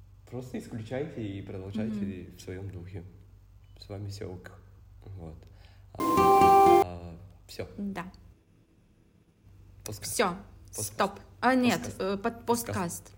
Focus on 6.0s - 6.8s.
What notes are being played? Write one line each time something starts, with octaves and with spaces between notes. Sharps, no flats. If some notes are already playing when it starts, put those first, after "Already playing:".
Already playing: C6
G4
G4
F4